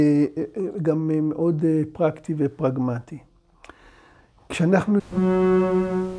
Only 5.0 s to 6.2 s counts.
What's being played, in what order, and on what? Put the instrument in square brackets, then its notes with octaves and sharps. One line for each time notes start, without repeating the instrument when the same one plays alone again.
[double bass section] F#3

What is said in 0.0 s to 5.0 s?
גם מאוד פרקטי ופרגמטי. כשאנחנו